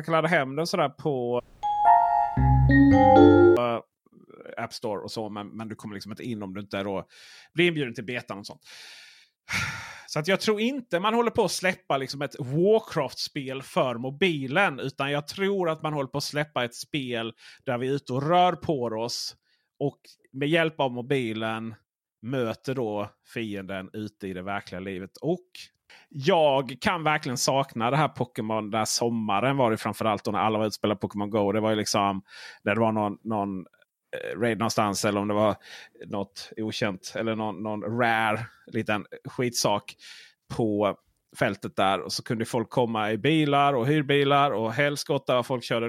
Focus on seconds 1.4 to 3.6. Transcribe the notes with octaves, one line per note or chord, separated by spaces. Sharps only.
G#5
F5 A5 A#5
C2 C3
C#4 A#6
G2 C5 G5 G#5
D4 F4 A4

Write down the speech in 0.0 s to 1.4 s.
kan ladda hem det sådär på